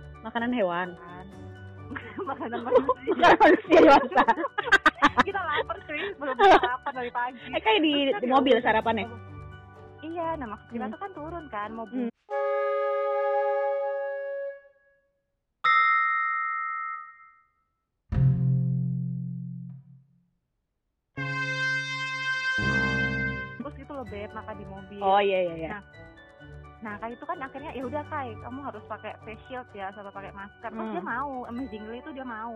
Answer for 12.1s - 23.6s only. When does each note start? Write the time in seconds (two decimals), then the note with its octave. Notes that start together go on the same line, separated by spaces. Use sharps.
12.31 G#4 C#5
15.64 D#6 E6 A#6 C7
18.12 C3 F3
21.17 C#3 C5
22.58 C2 G#2